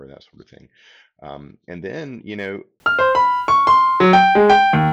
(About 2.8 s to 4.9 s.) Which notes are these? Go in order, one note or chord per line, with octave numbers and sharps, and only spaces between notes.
F6
C5
B5
C#6
C6
F#3
G5
G#3
G5
D#2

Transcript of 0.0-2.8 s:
or that sort of thing. Um, and then you know